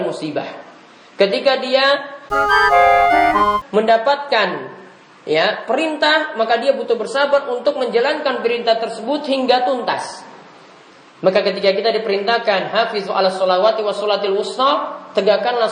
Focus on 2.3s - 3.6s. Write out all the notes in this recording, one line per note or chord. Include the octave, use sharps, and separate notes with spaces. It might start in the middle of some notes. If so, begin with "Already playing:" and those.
C#4 G#4 E5 F6
A4 B5 D6 G6
C5 C#5 F5 G5
D4 D#4 G4 F#5
G#3 C6